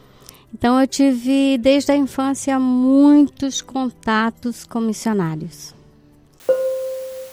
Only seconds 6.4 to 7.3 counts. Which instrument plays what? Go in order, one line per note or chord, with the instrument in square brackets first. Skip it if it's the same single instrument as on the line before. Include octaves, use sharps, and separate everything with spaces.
[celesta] C5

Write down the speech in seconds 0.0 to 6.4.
Então eu tive desde a infância muitos contatos com missionários.